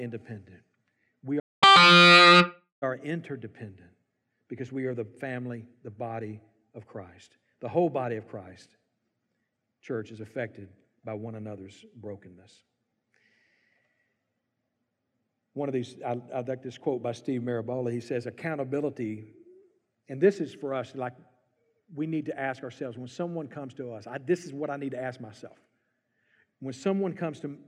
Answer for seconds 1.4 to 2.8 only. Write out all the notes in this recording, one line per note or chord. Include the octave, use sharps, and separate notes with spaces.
G4
F3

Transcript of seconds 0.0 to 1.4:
independent. We